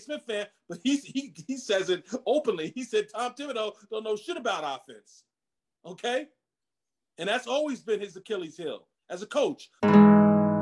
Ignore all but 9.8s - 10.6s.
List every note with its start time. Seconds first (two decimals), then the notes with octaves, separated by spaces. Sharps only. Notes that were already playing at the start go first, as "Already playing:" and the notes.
9.83 G#2
9.88 E3
9.93 G#3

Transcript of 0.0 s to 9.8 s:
Smith fan, but he's he he says it openly. He said Tom Thibodeau don't know shit about offense. Okay? And that's always been his Achilles heel as a coach.